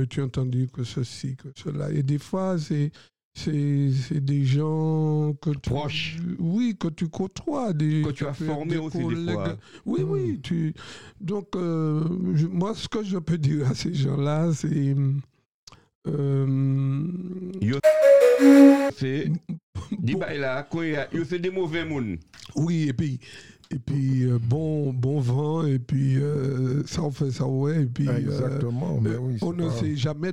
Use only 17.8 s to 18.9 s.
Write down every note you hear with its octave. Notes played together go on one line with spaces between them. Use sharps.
D#5
C#5
B4
C#4